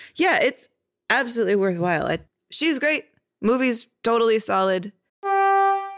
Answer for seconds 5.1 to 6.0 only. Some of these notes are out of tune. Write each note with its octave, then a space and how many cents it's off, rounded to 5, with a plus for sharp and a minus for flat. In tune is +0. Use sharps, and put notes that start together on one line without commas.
G4 +0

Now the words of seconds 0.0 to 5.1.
yeah, it's absolutely worthwhile. I, she's great. Movie's totally solid,